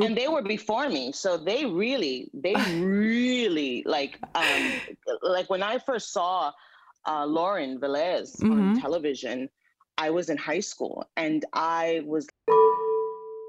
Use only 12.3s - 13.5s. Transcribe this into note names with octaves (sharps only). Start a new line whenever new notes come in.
A4 B5 D6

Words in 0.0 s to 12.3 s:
and they were before me so they really they really like um like when i first saw uh lauren velez on television i was in high school and i was